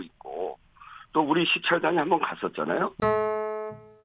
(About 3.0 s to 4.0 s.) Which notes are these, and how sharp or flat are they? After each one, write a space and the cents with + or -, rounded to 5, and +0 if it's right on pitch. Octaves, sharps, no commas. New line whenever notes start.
A3 -40